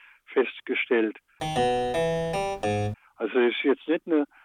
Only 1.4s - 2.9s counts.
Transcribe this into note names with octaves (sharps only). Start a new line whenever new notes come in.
D#3
B2
E3
G3
G#2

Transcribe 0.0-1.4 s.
festgestellt.